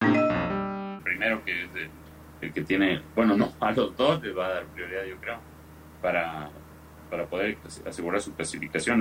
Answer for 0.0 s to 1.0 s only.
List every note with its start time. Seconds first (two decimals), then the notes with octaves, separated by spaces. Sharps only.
0.01 A2 C3 A#3 D4
0.14 D#5 E6 D#7
0.30 B1 F2
0.50 G3